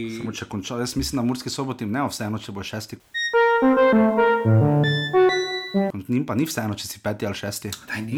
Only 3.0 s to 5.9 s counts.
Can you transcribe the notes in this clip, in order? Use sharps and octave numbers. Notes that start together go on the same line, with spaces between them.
A#6
A#4
C4
C5
A3
A#4
A2
D3
A6
F#4
B6
G3